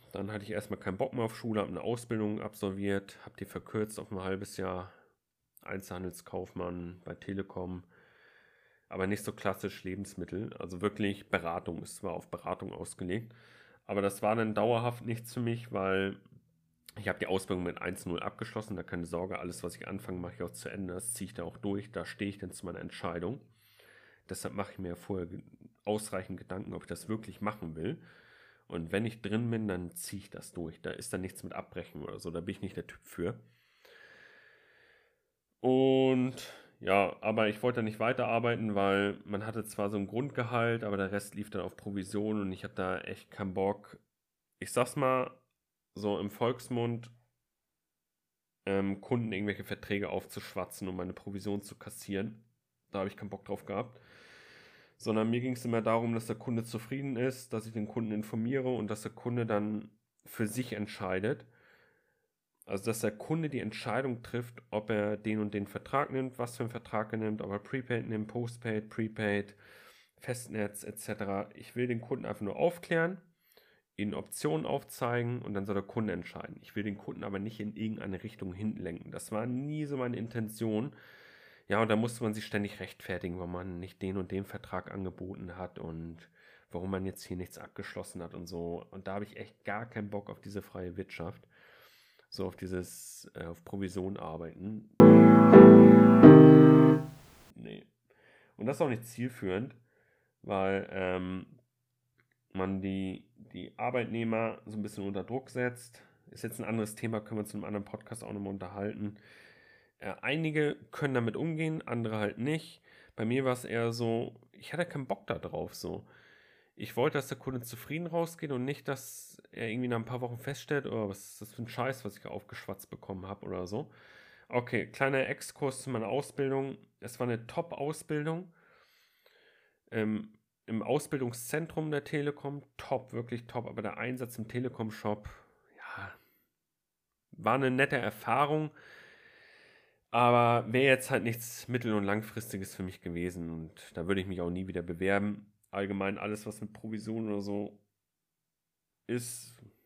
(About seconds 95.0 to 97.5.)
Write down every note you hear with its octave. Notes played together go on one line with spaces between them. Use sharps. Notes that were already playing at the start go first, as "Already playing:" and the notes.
Already playing: A2 E3 G3 B3
A2 E3 G3 B3
C3 D#3